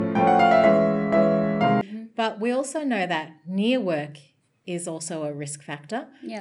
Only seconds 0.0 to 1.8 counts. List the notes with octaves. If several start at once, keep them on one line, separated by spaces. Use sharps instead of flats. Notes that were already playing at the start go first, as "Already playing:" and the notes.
Already playing: A2 F3 A3 C#4
A2 F3 A3 C#4 G5
F#5
F5
E5
E3 G#3 C#4 E5
E3 G#3 C#4 E5
C3 D#3 G#3 F5